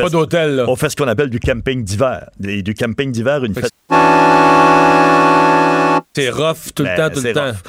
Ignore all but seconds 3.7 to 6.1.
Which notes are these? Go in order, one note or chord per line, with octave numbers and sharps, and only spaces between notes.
E3 C#4 D4 F#4 G#5 A5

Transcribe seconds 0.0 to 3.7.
pas d'hôtel, là. On fait ce qu'on appelle du camping d'hiver. Et du camping d'hiver, une Fait fête.